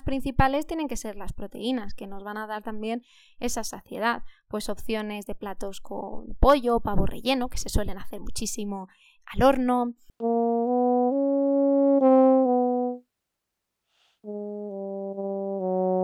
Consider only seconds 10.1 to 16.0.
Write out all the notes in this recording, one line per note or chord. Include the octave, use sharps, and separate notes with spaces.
A#3
B3
C#4
C4
B3
G#3
G3
G3
F#3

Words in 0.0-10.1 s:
principales tienen que ser las proteínas, que nos van a dar también esa saciedad. Pues opciones de platos con pollo, pavo relleno, que se suelen hacer muchísimo al horno,